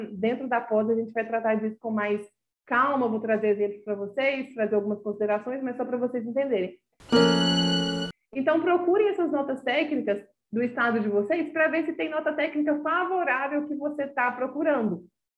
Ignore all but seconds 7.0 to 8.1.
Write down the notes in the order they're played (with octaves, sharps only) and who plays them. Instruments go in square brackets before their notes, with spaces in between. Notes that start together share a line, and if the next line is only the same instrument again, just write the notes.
[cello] F3 [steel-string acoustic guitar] A3 C#4 [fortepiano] A#3 [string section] F#6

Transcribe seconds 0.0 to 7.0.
Dentro da pós a gente vai tratar disso com mais calma, vou trazer exemplos para vocês, trazer algumas considerações, mas só para vocês entenderem.